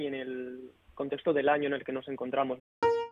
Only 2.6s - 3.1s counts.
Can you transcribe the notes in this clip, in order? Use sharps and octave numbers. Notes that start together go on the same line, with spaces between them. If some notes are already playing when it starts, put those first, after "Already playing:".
A#4